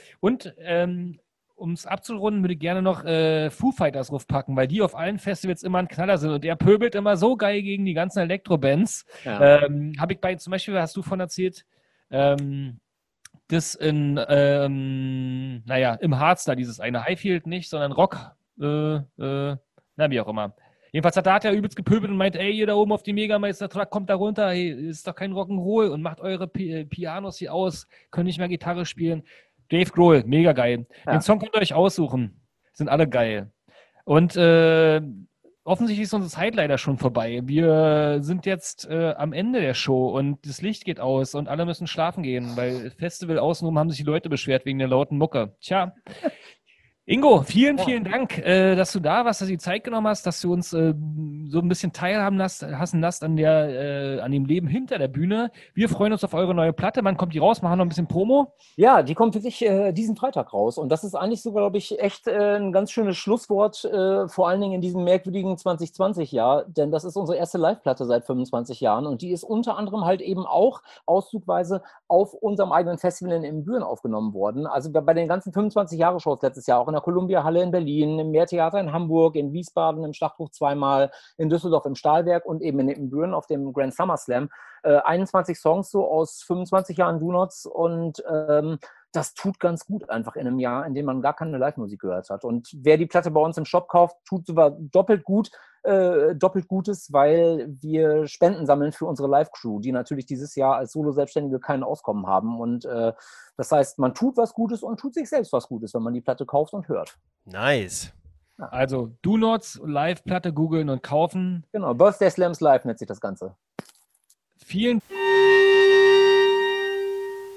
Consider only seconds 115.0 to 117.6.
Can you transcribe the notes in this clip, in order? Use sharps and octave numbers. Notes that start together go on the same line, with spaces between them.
G4 A#5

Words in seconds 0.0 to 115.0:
und ähm, um es abzurunden, würde ich gerne noch äh, Foo Fighters draufpacken, weil die auf allen Festivals immer ein Knaller sind und der pöbelt immer so geil gegen die ganzen Elektrobands. ja. Ähm, habe ich bei, zum Beispiel, hast du von erzählt, ähm, das in, ähm, naja, im Harz da, dieses eine Highfield nicht, sondern Rock, äh, äh, na, wie auch immer. Jedenfalls hat da hat er übelst gepöbelt und meint, ey, ihr da oben auf die Megameister-Truck, kommt da runter, hey, ist doch kein Rock'n'Roll und macht eure äh, Pianos hier aus, könnt nicht mehr Gitarre spielen. Dave Grohl, mega geil. Ja. Den Song könnt ihr euch aussuchen. Sind alle geil. Und äh, offensichtlich ist unsere Zeit leider schon vorbei. Wir sind jetzt äh, am Ende der Show und das Licht geht aus und alle müssen schlafen gehen, weil Festival außenrum haben sich die Leute beschwert wegen der lauten Mucke. Tja. Ingo, vielen, vielen Dank, äh, dass du da warst, dass du die Zeit genommen hast, dass du uns äh, so ein bisschen teilhaben lässt, hassen lässt an, der, äh, an dem Leben hinter der Bühne. Wir freuen uns auf eure neue Platte. Wann kommt die raus? Machen noch ein bisschen Promo. Ja, die kommt wirklich diesen Freitag raus. Und das ist eigentlich so, glaube ich, echt ein ganz schönes Schlusswort, vor allen Dingen in diesem merkwürdigen 2020-Jahr. Denn das ist unsere erste Live-Platte seit 25 Jahren. Und die ist unter anderem halt eben auch auszugweise auf unserem eigenen Festival in Büren aufgenommen worden. Also bei den ganzen 25 Jahre Shows letztes Jahr, auch in der Columbia-Halle in Berlin, im Mehrtheater in Hamburg, in Wiesbaden, im Schlachthof zweimal, in Düsseldorf im Stahlwerk und eben in Ippenbüren auf dem Grand Summer Slam. Äh, 21 Songs so aus 25 Jahren Donuts und ähm, das tut ganz gut einfach in einem Jahr, in dem man gar keine Live-Musik gehört hat. Und wer die Platte bei uns im Shop kauft, tut sogar doppelt gut, äh, doppelt Gutes, weil wir Spenden sammeln für unsere Live-Crew, die natürlich dieses Jahr als Solo-Selbstständige kein Auskommen haben. Und äh, das heißt, man tut was Gutes und tut sich selbst was Gutes, wenn man die Platte kauft und hört. Nice. Also Do Nots, Live-Platte googeln und kaufen. Genau, Birthday Slams Live nennt sich das Ganze. Vielen